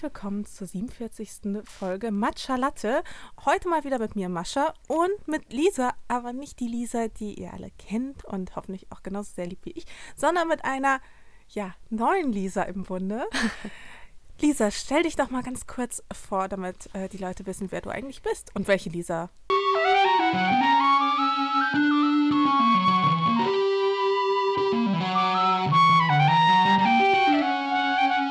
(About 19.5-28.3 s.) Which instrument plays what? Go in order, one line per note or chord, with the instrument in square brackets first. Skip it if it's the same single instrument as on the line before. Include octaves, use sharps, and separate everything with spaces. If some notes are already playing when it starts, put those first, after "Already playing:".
Already playing: [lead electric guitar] G4 [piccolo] C#6
[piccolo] E5
F#5
G5
[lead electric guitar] F#4 [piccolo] A#5
[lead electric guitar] E4 [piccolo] F#5
[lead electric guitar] F#3 [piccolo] F#5
[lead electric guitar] B3 [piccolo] G5
[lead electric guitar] C#4 [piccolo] A#5
[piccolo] C#6
D6
E6
G6
[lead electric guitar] D4 [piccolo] F#6
[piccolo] D6
E6
[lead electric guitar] D4 [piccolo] C#6
[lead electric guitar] C#4
A#3
F#3
F#3
D3
E3
A#3
[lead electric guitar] F#4 [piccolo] A#5
[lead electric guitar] G4 [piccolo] B5
[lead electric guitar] G4
A#3
G3
E3
F#3
[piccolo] D6
E6
[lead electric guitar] D3
[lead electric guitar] E3 [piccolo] C#6
[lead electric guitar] E3
[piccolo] B5
[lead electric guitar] D3 [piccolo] F#5
[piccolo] G5
[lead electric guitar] E3 [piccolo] A#5
[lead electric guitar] F#3
G3
[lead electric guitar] G3 [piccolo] A#5
[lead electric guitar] A#3 [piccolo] G5
[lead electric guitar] G4
F#4
D4
[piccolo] E5
[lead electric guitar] C#4 [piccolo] F#5
[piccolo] F#5
G5
F#5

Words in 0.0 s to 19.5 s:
willkommen zur 47. Folge Matcha Latte. Heute mal wieder mit mir, Mascha, und mit Lisa, aber nicht die Lisa, die ihr alle kennt und hoffentlich auch genauso sehr liebt wie ich, sondern mit einer, ja, neuen Lisa im Bunde. Lisa, stell dich doch mal ganz kurz vor, damit äh, die Leute wissen, wer du eigentlich bist und welche Lisa